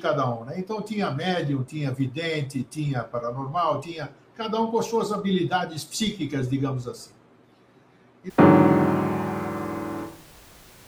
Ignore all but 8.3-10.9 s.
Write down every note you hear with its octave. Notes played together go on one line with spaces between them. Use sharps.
E2 G#2 D3 D#3 F#3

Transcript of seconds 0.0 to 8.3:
cada um. Né? Então tinha médium, tinha vidente, tinha paranormal, tinha cada um com suas habilidades psíquicas, digamos assim. E